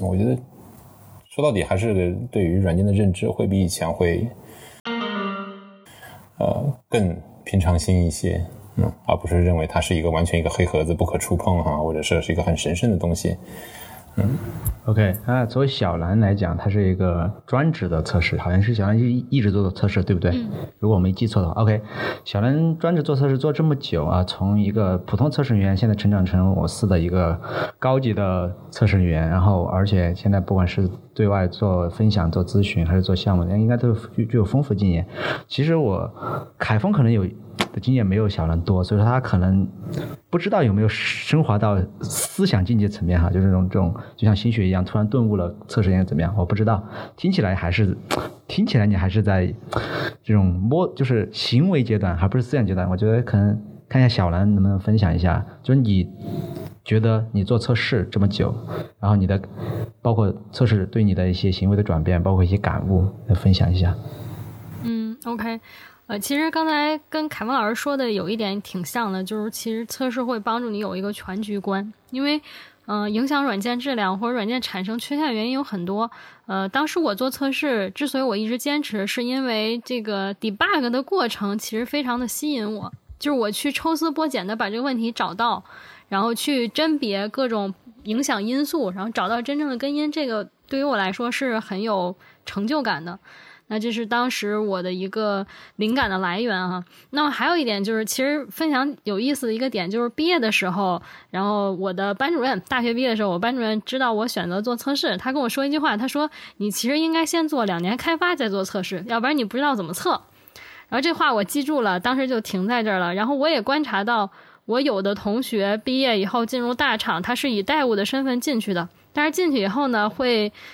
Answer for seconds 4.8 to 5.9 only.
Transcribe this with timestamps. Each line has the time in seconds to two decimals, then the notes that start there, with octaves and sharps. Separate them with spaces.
4.87 A#3
5.01 G#3
5.15 G3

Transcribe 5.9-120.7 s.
呃更平常心一些。嗯，而不是认为它是一个完全一个黑盒子不可触碰哈，或者是是一个很神圣的东西。嗯，OK，那作为小蓝来讲，它是一个专职的测试，好像是小蓝一一直做的测试，对不对？如果我没记错的话，OK，小蓝专职做测试做这么久啊，从一个普通测试员，现在成长成我司的一个高级的测试员，然后而且现在不管是对外做分享、做咨询还是做项目，应该都具具有丰富经验。其实我凯峰可能有。的经验没有小兰多，所以说他可能不知道有没有升华到思想境界层面哈，就是这种这种就像心学一样，突然顿悟了，测试应该怎么样？我不知道，听起来还是听起来你还是在这种摸，就是行为阶段，还不是思想阶段。我觉得可能看一下小兰能不能分享一下，就是你觉得你做测试这么久，然后你的包括测试对你的一些行为的转变，包括一些感悟，来分享一下。嗯，OK。呃，其实刚才跟凯文老师说的有一点挺像的，就是其实测试会帮助你有一个全局观，因为，嗯，影响软件质量或者软件产生缺陷的原因有很多。呃，当时我做测试，之所以我一直坚持，是因为这个 debug 的过程其实非常的吸引我，就是我去抽丝剥茧的把这个问题找到，然后去甄别各种影响因素，然后找到真正的根因，这个对于我来说是很有成就感的。那这是当时我的一个灵感的来源啊。那么还有一点就是，其实分享有意思的一个点就是，毕业的时候，然后我的班主任，大学毕业的时候，我班主任知道我选择做测试，他跟我说一句话，他说：“你其实应该先做两年开发，再做测试，要不然你不知道怎么测。”然后这话我记住了，当时就停在这儿了。然后我也观察到，我有的同学毕业以后进入大厂，他是以代务的身份进去的，但是进去以后呢，会。